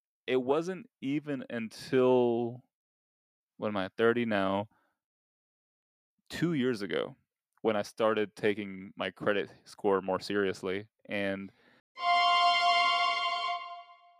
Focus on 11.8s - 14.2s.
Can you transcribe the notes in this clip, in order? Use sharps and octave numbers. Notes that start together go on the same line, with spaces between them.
F5 C6 C#6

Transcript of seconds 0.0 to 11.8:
it wasn't even until what am i 30 now two years ago when i started taking my credit score more seriously and